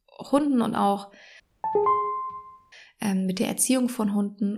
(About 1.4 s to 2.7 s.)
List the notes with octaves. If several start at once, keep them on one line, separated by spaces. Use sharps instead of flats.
A5
G#4
C6